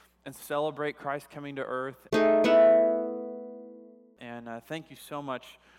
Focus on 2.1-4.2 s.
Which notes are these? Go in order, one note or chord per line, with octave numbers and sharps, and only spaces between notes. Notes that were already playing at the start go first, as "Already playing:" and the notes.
A3 D#4 G#4
B3 E4 E5 F#5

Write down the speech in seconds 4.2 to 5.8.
And uh, thank you so much